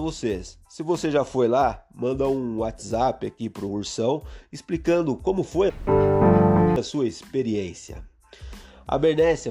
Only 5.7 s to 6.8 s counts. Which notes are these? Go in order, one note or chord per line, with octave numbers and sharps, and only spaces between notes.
G2 D3 G3
G2 D3 F3 A3
D3 F3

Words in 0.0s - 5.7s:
vocês. Se você já foi lá, manda um WhatsApp aqui pro Ursão explicando como foi